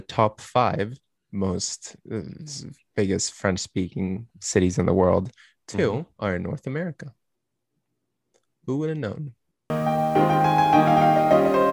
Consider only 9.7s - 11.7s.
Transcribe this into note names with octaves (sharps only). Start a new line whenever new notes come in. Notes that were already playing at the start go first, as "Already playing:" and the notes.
Already playing: D#3 A#3 D#4
G5
D#3 G#3 C4 F4 G5
G5
G#5
G#5
D#3 G3 A#3 D#4 G5
F5
G5
F5
D#5
G3 C#4 F4 D#5
D#5
C5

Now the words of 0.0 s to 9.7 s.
top five most uh, biggest French speaking cities in the world, 2 Mhm. are in North America. Who would have known?